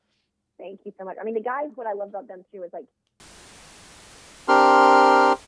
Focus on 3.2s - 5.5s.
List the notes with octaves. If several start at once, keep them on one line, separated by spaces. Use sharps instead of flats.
C4 D4 G4 A#4 C6 F6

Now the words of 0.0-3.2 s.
Thank you so much. I mean, the guys, what I love about them too is like